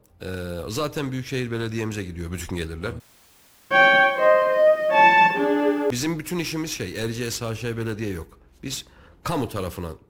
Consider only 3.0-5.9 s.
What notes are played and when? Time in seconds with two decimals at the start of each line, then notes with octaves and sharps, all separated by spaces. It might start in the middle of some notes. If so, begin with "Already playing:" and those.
3.72 C#5 G5
4.15 C5 D#5
4.50 D#5
4.91 C#5 A5
5.33 D4 G#4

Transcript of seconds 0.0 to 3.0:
e, zaten Büyükşehir Belediye'mize gidiyor bütün gelirler.